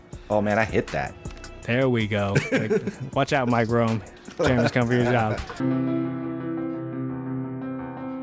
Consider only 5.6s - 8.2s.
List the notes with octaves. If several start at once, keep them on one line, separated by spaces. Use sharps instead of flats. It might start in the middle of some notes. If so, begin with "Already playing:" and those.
Already playing: C3 E3 C4
E3
E4
E3
E3
E3
C4
C3
C3
E2
C3
C3
C4
E2
C4